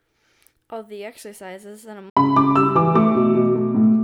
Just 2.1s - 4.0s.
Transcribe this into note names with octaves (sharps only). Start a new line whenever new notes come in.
C#3 B5
C#3 D6
G3 E6
E3 D6
A3 D6
B2
B2
A3
A2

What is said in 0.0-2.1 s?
all the exercises, and I'm